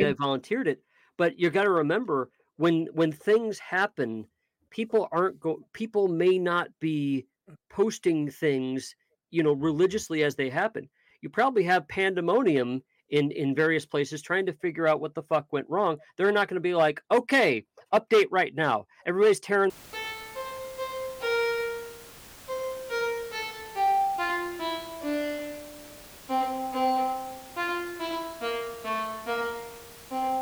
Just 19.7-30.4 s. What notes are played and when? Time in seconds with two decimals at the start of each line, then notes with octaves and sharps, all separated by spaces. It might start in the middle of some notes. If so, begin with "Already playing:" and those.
19.93 A4
20.36 C5
20.78 C5
21.21 A#4
22.49 C5
22.90 A#4
23.32 A4
23.76 G4
24.18 F4
24.60 E4
25.02 D4
26.30 C4
26.73 C4
27.57 F4
28.00 E4
28.42 A#3
28.85 A3
29.27 A#3
30.11 C4